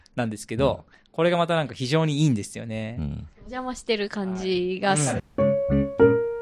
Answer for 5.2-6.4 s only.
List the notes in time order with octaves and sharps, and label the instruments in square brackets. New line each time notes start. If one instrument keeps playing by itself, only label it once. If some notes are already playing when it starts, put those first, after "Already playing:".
[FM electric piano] C#3 G#3 C#4 [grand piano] C#5
[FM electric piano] C#2 C#3 G#3 C#4
[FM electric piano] A#2 G#3 C#4 [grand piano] A#4